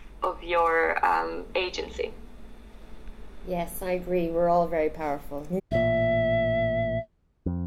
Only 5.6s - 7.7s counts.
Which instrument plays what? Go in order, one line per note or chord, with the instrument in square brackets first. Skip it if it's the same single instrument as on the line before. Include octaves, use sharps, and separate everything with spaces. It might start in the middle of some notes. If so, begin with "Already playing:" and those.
[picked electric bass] A1 A#2 [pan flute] E5
[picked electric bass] F2